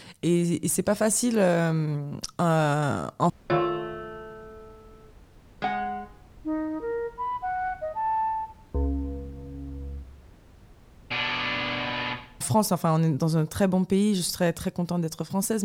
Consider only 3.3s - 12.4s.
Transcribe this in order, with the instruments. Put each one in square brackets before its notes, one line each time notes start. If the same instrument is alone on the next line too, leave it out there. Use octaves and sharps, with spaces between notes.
[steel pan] D#3 F4 C#5 [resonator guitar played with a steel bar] A3
[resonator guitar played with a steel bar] G#3 F#5
[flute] D#4
A#4
B5
F#5
D#5
A5
[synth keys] C#2
[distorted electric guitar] B2 D4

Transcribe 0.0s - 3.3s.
et, et c'est pas facile en